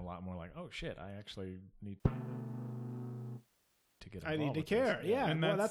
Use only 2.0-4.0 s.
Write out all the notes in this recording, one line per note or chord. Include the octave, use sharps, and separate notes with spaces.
B2 D3 A3 B3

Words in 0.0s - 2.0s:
lot more like, oh shit, I actually need